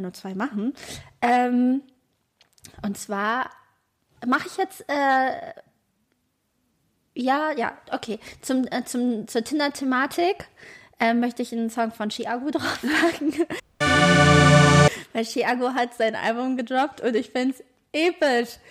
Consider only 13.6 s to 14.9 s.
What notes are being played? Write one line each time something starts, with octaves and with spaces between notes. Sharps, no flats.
D3 D5 F#5
F2
F2 D3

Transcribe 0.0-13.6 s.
nur zwei machen. Ähm, und zwar mache ich jetzt äh, ja, ja, okay, zum, äh, zum, zur Tinder-Thematik ähm, möchte ich einen Song von Chiago draufpacken,